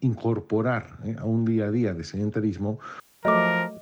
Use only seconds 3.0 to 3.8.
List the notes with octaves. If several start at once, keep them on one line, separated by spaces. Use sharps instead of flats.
F3 F#3 A3 A#4 D#5 D6